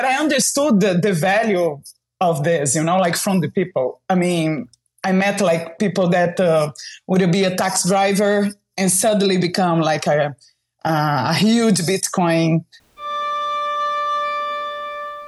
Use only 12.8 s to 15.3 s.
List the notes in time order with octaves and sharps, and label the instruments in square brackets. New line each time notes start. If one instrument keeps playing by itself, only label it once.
[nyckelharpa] D5 D6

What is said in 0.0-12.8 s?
I understood the, the value of this, you know, like from the people. I mean, I met like people that uh, would be a tax driver and suddenly become like a, uh, a huge Bitcoin